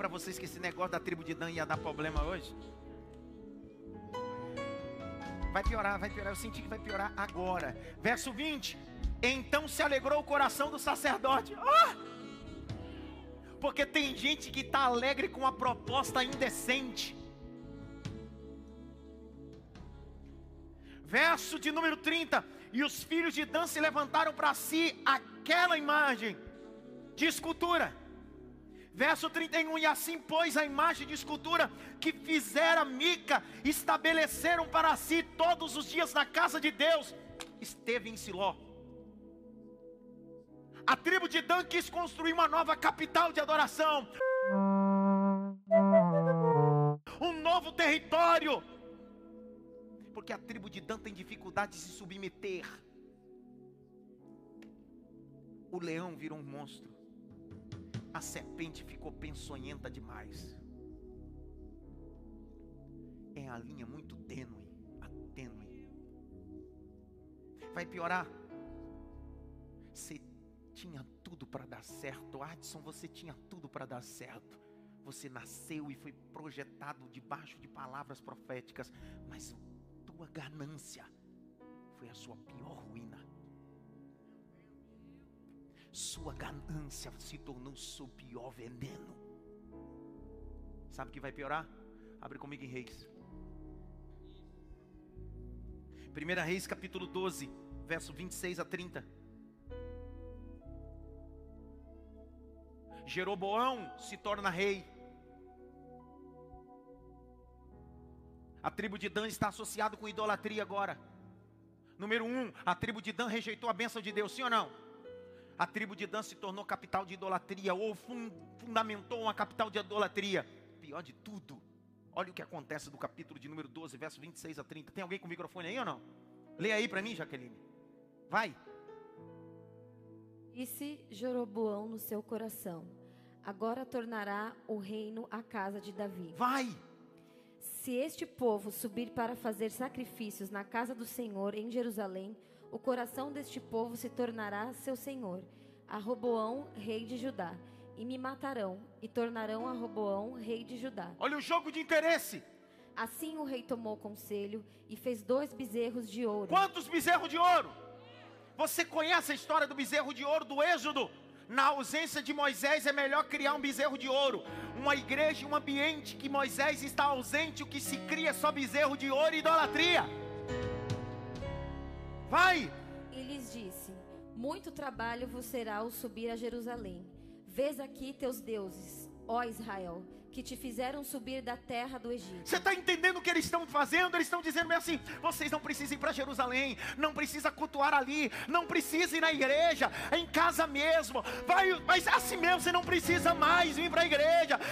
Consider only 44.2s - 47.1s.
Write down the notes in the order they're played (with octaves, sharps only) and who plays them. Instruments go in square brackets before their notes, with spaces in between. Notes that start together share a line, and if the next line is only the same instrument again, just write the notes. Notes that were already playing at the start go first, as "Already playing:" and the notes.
Already playing: [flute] C5
[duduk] G3
[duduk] G3 [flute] E5
[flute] E5
[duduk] F3
[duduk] E3 [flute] D5
[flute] C5
A#4
[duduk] D3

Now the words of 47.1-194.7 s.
um novo território. Porque a tribo de Dan tem dificuldade de se submeter. O leão virou um monstro. A serpente ficou pensonhenta demais. É a linha muito tênue, a tênue. Vai piorar. Você tinha tudo para dar certo. Adson, você tinha tudo para dar certo. Você nasceu e foi projetado debaixo de palavras proféticas, mas tua ganância foi a sua pior ruína. Sua ganância se tornou seu pior veneno. Sabe o que vai piorar? Abre comigo em Reis. 1 Reis capítulo 12, verso 26 a 30. Jeroboão se torna rei. A tribo de Dan está associada com idolatria agora. Número um, a tribo de Dan rejeitou a bênção de Deus, sim ou não? A tribo de Dan se tornou capital de idolatria, ou fundamentou uma capital de idolatria. Pior de tudo, olha o que acontece do capítulo de número 12, verso 26 a 30. Tem alguém com o microfone aí ou não? Leia aí para mim, Jaqueline. Vai. Disse Jeroboão no seu coração: Agora tornará o reino à casa de Davi. Vai! Se este povo subir para fazer sacrifícios na casa do Senhor em Jerusalém, o coração deste povo se tornará seu senhor, a Roboão, rei de Judá, e me matarão, e tornarão a Roboão, rei de Judá. Olha o jogo de interesse. Assim o rei tomou conselho e fez dois bezerros de ouro. Quantos bezerros de ouro? Você conhece a história do bezerro de ouro do Êxodo? Na ausência de Moisés, é melhor criar um bezerro de ouro. Uma igreja, um ambiente que Moisés está ausente, o que se cria é só bezerro de ouro e idolatria. Vai! E lhes disse: Muito trabalho vos será o subir a Jerusalém. Vês aqui teus deuses, ó Israel, que te fizeram subir da terra do Egito. Você está entendendo o que eles estão fazendo? Eles estão dizendo assim: vocês não precisam ir para Jerusalém, não precisa cultuar ali, não precisa ir na igreja, é em casa mesmo. Vai, mas é assim mesmo você não precisa mais vir para a igreja,